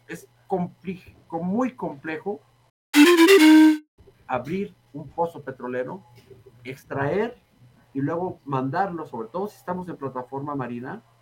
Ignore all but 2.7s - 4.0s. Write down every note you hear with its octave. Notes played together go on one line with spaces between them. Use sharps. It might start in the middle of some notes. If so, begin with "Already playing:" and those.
D4
F4
E4
G4
D#4